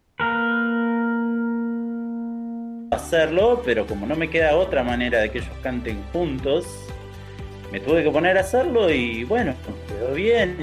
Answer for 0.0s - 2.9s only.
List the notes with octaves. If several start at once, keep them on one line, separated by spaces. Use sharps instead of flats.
A#3 A#4 B4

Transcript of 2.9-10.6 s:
a hacerlo, pero como no me queda otra manera de que ellos canten juntos, me tuve que poner a hacerlo y bueno, quedó bien